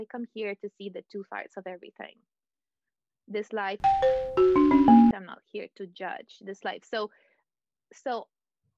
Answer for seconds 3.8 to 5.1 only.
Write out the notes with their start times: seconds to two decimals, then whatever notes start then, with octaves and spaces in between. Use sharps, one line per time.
3.84 G5
4.02 C5
4.37 F#4
4.56 D4
4.71 C#4
4.88 A#3